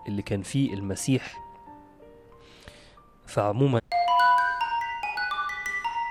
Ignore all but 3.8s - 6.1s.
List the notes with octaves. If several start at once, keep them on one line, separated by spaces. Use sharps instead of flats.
F5
B5
F#6
G6
A#5
B6
G#5
F#6
D6
B6
B6
A#5